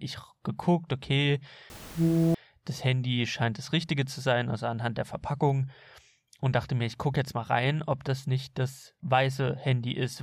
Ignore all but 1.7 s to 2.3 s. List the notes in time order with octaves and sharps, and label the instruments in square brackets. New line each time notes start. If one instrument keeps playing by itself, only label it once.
[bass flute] E3